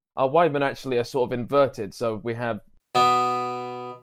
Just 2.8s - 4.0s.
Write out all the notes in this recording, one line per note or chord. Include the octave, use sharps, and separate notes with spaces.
B2 B3